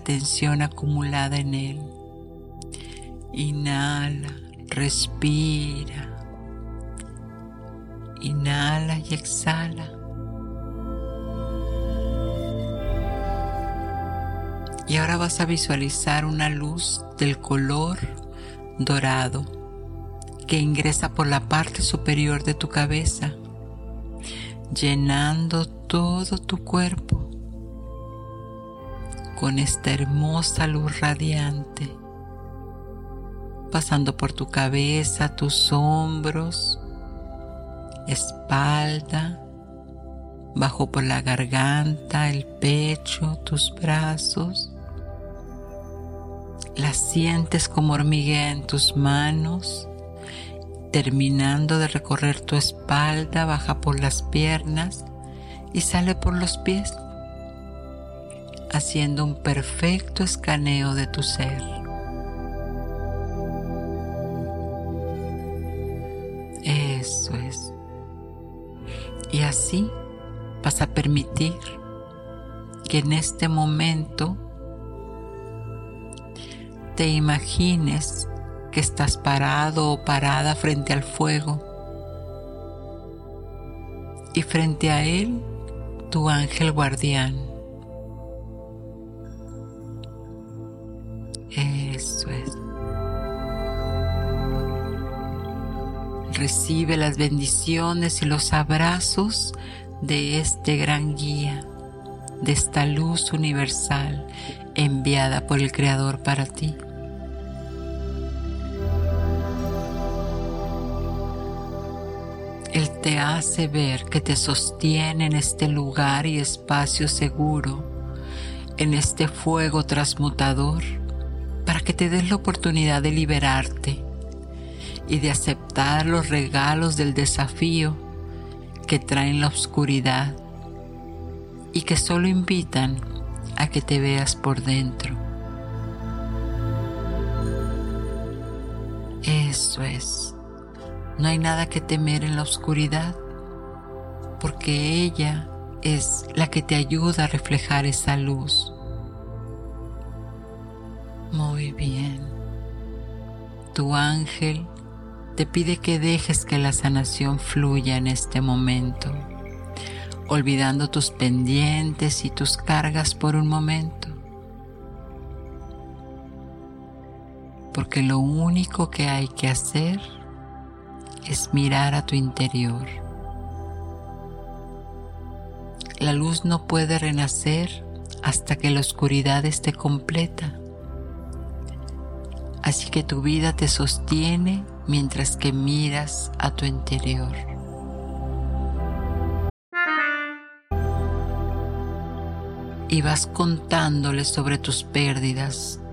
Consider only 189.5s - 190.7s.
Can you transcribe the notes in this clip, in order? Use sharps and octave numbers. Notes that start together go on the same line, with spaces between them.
F4
D#4
D4